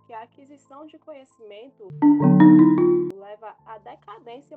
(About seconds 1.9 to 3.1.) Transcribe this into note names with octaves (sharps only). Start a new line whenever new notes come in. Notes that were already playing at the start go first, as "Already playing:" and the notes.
Already playing: D3
D4
D3 F#3 B3
D#4
E4
F4